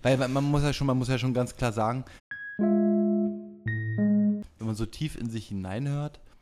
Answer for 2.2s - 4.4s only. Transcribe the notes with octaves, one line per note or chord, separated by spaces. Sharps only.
G#6
G#3 F4 E5
A2 A#6
G#3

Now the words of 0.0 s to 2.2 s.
Weil man muss ja schon, man muss ja schon ganz klar sagen,